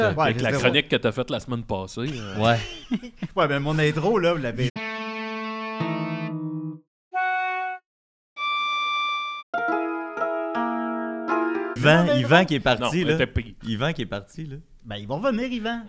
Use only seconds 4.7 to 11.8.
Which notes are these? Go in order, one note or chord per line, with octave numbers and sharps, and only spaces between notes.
A3
D#3 E3 D#4
F#4
D6
A#4 F5
E4 G#4
A#4 E5
A#3
E4 F4 G#4 A#4
G4